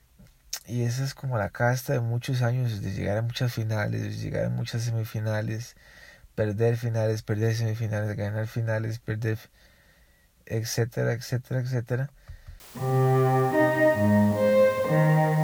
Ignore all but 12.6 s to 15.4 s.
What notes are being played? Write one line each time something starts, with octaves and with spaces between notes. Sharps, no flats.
C3
D#4
G#2
C5
D#3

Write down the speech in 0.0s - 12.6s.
Y esa es como la casta de muchos años de llegar a muchas finales, de llegar a muchas semifinales, perder finales, perder semifinales, ganar finales, perder, etcétera, etcétera, etcétera.